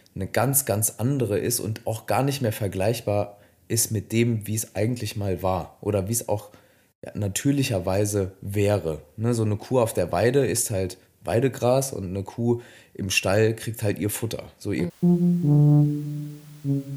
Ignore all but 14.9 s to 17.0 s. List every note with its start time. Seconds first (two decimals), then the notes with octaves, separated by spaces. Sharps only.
15.03 F3
15.43 D3
16.65 C#3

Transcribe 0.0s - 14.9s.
eine ganz, ganz andere ist und auch gar nicht mehr vergleichbar ist mit dem, wie es eigentlich mal war oder wie es auch natürlicherweise wäre. Ne, so eine Kuh auf der Weide ist halt Weidegras und eine Kuh im Stall kriegt halt ihr Futter, so ihr mhm.